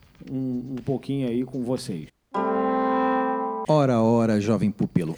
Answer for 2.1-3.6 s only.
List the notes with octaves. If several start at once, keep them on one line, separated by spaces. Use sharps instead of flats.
G3 A3 C4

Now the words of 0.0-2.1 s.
um, um pouquinho aí com vocês?